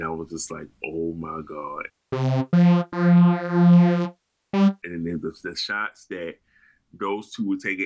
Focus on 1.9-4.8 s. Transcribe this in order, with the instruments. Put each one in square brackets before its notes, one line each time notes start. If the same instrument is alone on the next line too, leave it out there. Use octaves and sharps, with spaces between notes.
[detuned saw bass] C3
F3
F3
G3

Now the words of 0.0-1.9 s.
I was just like, oh my god!